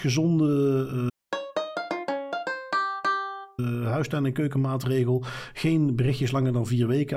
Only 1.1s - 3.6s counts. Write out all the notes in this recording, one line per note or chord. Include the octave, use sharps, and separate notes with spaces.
C#5
D#5
F5
F4
C#4
F5
C5
G4
G4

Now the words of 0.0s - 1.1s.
gezonde